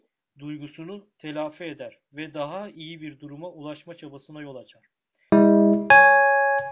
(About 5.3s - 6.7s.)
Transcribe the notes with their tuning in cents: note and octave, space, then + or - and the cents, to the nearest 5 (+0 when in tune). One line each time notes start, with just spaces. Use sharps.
G#3 -40 E4 -30
C#5 +0 G#5 +0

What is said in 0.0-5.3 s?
duygusunu telafi eder ve daha iyi bir duruma ulaşma çabasına yol açar.